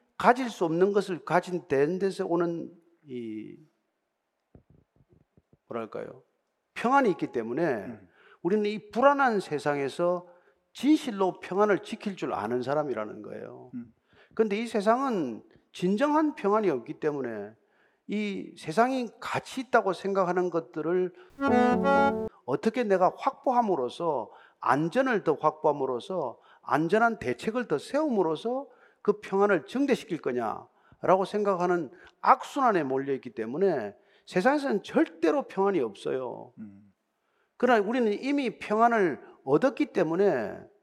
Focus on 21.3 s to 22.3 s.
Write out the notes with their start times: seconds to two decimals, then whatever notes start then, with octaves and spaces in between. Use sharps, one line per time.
21.40 C#4
21.48 A3 B3
21.71 F#3
21.83 C#4
21.95 A3